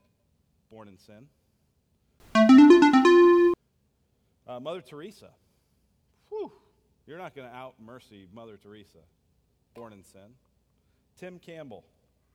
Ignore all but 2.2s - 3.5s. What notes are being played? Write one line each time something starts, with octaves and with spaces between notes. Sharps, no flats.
A3
C4
D4
F4
D4
C4
F4